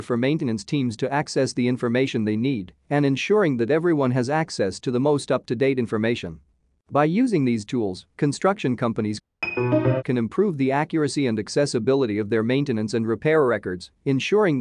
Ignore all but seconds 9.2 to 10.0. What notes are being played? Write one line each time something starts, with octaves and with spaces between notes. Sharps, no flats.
D#7
B2
D#4
C3